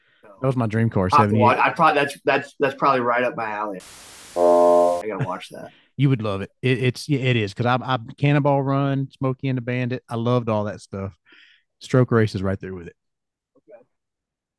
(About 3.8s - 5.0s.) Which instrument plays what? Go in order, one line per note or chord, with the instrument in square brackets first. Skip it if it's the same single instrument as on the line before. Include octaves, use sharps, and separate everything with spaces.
[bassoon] F2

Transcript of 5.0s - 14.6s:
I gotta watch that. You would love it. it it's it is because I'm I'm Cannonball Run, Smokey and the Bandit. I loved all that stuff. Stroker Ace is right there with it. Okay.